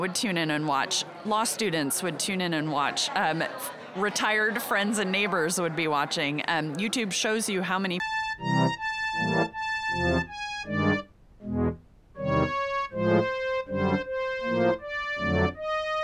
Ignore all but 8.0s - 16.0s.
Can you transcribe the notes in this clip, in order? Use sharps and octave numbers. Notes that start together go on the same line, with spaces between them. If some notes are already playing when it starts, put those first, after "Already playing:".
Already playing: A5
C3 E3 G3 A#5
A5
A2 E3 G3 A#3
A5
E2 C3 F3
G#5
G2 D#3 G#3 D5
E2 B2 G#3
E2 C3 D#3 G3 C#5
A2 F3 G#3 C5
F#2 D3 G3 C5
C5
A2 F3 A#3
D5
F2 D3 F#3 A3
D#5